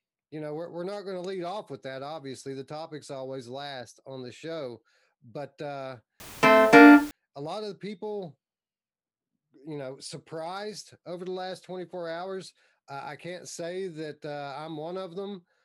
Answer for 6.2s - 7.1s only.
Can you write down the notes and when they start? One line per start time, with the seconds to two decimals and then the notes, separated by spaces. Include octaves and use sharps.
6.43 A3 C4
6.73 A#3 D4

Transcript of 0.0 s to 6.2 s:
you know we're, we're not going to lead off with that obviously the topics always last on the show but uh